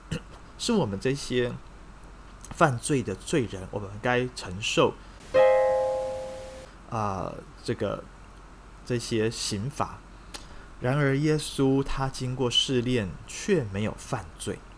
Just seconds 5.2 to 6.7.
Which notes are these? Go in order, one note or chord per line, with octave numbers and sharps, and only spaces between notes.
C5 D#5 E5 G#5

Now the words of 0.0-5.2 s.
是我们这些犯罪的罪人，我们该承受